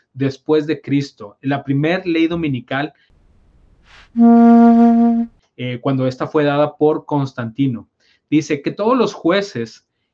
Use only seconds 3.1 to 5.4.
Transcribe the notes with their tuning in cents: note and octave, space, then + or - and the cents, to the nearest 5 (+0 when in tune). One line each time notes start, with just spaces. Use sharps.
A#3 +0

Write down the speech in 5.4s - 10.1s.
eh, cuando esta fue dada por Constantino. Dice que todos los jueces